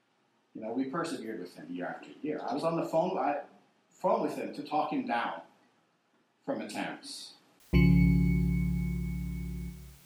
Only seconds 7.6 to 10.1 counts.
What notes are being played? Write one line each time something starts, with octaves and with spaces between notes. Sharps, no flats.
B1 C#3 F3 C#7